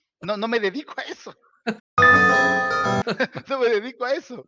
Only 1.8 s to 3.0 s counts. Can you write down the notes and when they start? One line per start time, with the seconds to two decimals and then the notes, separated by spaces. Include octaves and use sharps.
1.98 E3 B3 D#6 A6
2.11 F#2 D3 D#5
2.29 C4 E4 G#4
2.71 A#4 D#5
2.84 B2 G3 E4